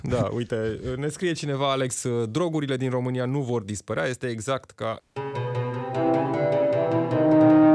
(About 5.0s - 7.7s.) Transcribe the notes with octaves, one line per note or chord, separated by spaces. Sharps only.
C#3
B2
B2
C3
C3 E3 E4
C#3
D3
C#3
C3 E3 E4
B2
C3 D#3 D#4
C3
B2
C3